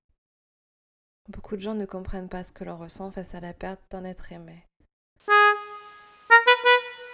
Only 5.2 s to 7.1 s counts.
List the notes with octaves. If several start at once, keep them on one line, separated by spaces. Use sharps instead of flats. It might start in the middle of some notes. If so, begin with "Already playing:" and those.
G#4
A#4
B4
B4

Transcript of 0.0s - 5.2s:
Beaucoup de gens ne comprennent pas ce que l'on ressent face à la perte d'un être aimé.